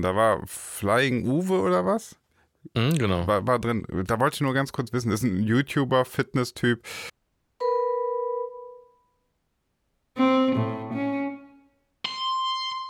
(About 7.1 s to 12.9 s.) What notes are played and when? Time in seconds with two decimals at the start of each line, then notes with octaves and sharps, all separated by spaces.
7.60 A#4 B4 B5
10.17 C4
10.55 A2
10.93 C#4
12.06 C6